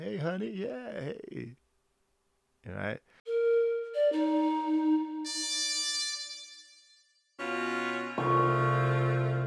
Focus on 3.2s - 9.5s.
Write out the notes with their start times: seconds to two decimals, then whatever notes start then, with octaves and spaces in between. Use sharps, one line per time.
3.26 A#4
3.94 D5
4.12 D#4
5.26 D5
7.38 B2 C#4 F4
8.18 C2 F3 A3 A#3 F4 C#6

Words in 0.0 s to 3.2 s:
Hey, honey, yeah, right,